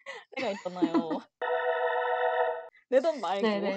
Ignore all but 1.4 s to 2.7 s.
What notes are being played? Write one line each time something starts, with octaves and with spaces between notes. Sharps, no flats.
B4 E5 F#5 A5 A#5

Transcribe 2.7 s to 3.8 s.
내 돈 말고.